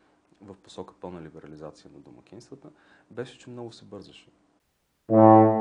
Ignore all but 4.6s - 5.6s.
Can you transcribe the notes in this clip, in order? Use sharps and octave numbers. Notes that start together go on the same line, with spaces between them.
A2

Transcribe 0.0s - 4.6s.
в посока пълна либерализация на домакинствата, беше, че много се бързаше.